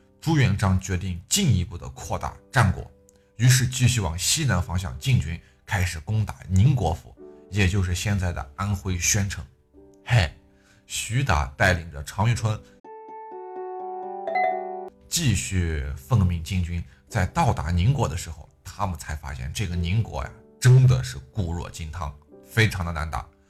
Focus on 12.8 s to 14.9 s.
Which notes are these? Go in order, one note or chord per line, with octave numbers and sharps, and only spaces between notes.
A4
A4
F#4
F#4
G3
G3
G3 E5
F#5
E5
F#4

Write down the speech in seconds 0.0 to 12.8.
朱元璋决定进一步的扩大战果，于是继续往西南方向进军，开始攻打宁国府，也就是现在的安徽宣城。嘿，徐达带领着常遇春